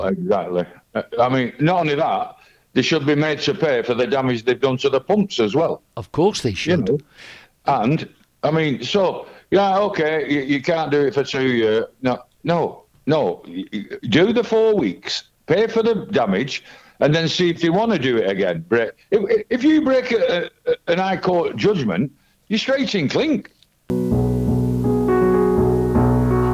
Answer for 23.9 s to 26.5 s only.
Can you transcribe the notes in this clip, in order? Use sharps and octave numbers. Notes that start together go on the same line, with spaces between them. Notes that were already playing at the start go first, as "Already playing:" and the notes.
Already playing: B2 F#3 B4
B1 G#4
B1
B2 G#4
F#4
F#3
G#4
B1
B1
F#4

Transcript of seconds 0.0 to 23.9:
Well, exactly. I mean, not only that, they should be made to pay for the damage they've done to the pumps as well. Of course they should. You know? And, I mean, so, yeah, okay, you, you can't do it for two years. No, no, no, do the four weeks, pay for the damage, and then see if you want to do it again. Break. If, if you break a, a, an high court judgment, you're straight in clink.